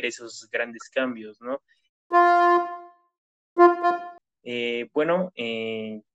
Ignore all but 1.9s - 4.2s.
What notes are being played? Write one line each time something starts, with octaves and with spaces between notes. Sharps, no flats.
F4
F4
F4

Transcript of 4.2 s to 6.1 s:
Eh, bueno, eh,